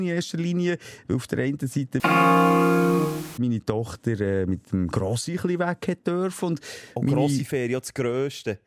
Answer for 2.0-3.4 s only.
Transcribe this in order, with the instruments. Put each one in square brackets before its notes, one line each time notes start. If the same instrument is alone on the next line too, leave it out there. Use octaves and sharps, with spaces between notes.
[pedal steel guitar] D#3 F3 C#4 F4